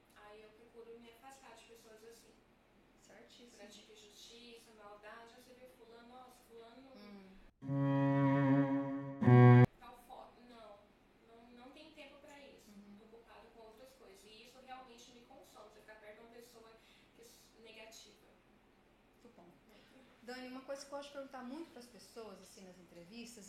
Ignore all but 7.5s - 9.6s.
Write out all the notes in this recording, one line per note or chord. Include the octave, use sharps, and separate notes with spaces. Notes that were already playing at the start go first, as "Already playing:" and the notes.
C#3
B2